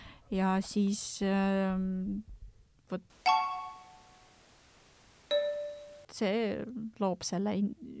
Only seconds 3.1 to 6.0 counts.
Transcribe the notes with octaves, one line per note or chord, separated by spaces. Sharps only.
F#5 A5 C#6
D5